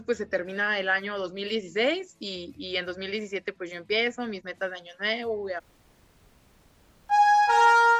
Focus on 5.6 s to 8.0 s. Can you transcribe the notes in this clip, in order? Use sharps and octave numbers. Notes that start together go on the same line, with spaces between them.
G#5
A#4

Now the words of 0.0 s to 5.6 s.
pues se termina el año 2016 y, y en 2017 pues yo empiezo mis metas de año nuevo, voy a